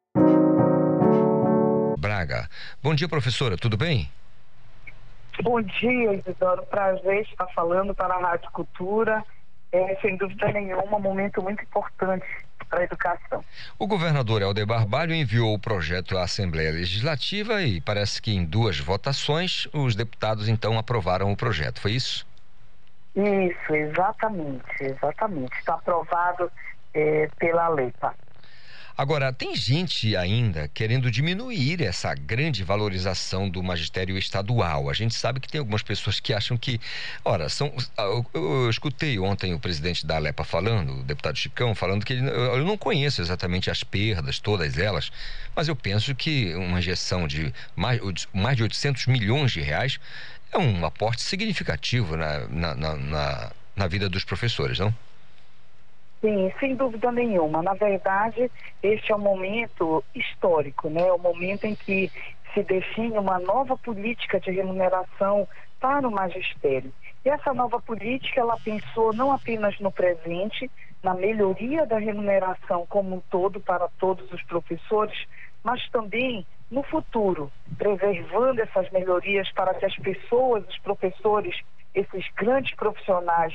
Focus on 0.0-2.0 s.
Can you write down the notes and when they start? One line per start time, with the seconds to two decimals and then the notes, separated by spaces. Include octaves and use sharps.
0.15 D#3 F#3 C4 D#4
0.57 D#3 F#3 C4 D#4
0.99 D3 F#3 A3
1.42 D3 F#3 A3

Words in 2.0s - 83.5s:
Braga. Bom dia, professor professora, tudo bem? Bom dia, Isidoro. Prazer estar falando para a Rádio Cultura. É, sem dúvida nenhuma, um momento muito importante para a educação. O governador Helder Barbalho enviou o projeto à Assembleia Legislativa e parece que em duas votações os deputados então aprovaram o projeto, foi isso? Isso, exatamente, exatamente. Está aprovado é, pela LEPA. Agora, tem gente ainda querendo diminuir essa grande valorização do magistério estadual. A gente sabe que tem algumas pessoas que acham que, ora, são. Eu, eu, eu escutei ontem o presidente da Alepa falando, o deputado Chicão, falando que ele, eu não conheço exatamente as perdas, todas elas, mas eu penso que uma injeção de mais, mais de 800 milhões de reais é um aporte significativo na, na, na, na, na vida dos professores, não? Sim, sem dúvida nenhuma. Na verdade, este é um momento histórico, né? É o momento em que se define uma nova política de remuneração para o magistério. E essa nova política, ela pensou não apenas no presente, na melhoria da remuneração como um todo para todos os professores, mas também no futuro, preservando essas melhorias para que as pessoas, os professores, esses grandes profissionais